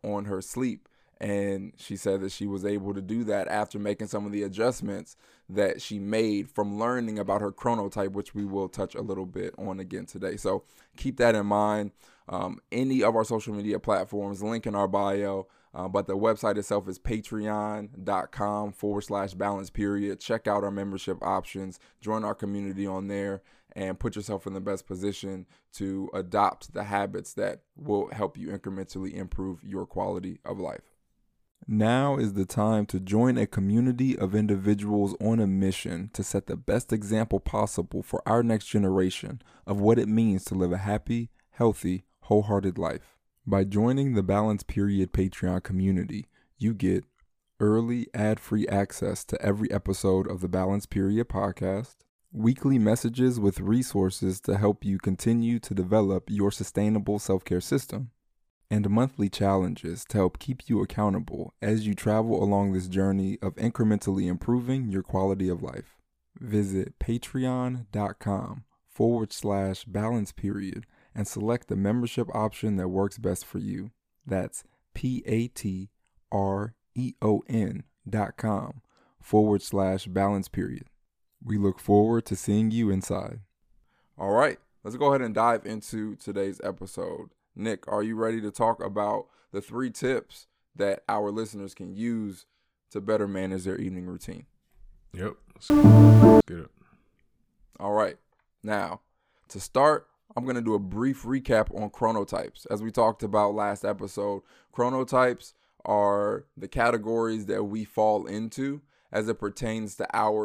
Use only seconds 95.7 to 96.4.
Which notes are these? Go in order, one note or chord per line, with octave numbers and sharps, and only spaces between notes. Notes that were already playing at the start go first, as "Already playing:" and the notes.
Already playing: D4
A2
A3 E4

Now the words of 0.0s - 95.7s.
on her sleep. And she said that she was able to do that after making some of the adjustments that she made from learning about her chronotype, which we will touch a little bit on again today. So keep that in mind um, any of our social media platforms, link in our bio. Uh, but the website itself is patreon.com forward slash balance period. Check out our membership options, join our community on there, and put yourself in the best position to adopt the habits that will help you incrementally improve your quality of life. Now is the time to join a community of individuals on a mission to set the best example possible for our next generation of what it means to live a happy, healthy, wholehearted life. By joining the Balance Period Patreon community, you get early ad free access to every episode of the Balance Period podcast, weekly messages with resources to help you continue to develop your sustainable self care system, and monthly challenges to help keep you accountable as you travel along this journey of incrementally improving your quality of life. Visit patreon.com forward slash balance period and select the membership option that works best for you. That's P A T R E O N dot com forward slash balance period. We look forward to seeing you inside. All right, let's go ahead and dive into today's episode. Nick, are you ready to talk about the three tips that our listeners can use to better manage their evening routine? Yep, let's